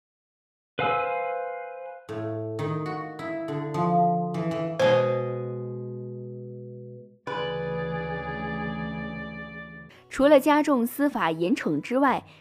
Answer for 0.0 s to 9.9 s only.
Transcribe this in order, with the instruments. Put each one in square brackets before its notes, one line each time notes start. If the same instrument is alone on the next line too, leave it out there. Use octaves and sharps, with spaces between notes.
[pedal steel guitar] B4 C5 F5 G#5 E6
[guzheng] A2
D#3
F#4
E4
D3
F3
E3
E3
[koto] B2 G#3 [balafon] C5
[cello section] D2 C#3 E3 [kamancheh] G#4 [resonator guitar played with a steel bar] B4 [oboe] D5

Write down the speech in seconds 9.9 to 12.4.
除了加重司法严惩之外，